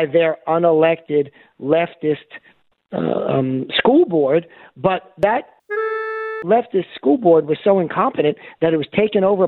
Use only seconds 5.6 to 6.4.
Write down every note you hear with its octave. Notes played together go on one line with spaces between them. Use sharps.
G#4
A4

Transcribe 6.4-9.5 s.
leftist school board was so incompetent that it was taken over